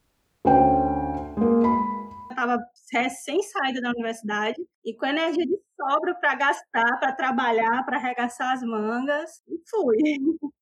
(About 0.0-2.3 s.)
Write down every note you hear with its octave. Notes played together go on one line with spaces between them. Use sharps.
D2 C#4 C5 G5
G#3 A#3
B5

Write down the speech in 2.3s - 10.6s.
estava recém saída da universidade, e com energia de sobra para gastar, para trabalhar, para arregaçar as mangas, e fui.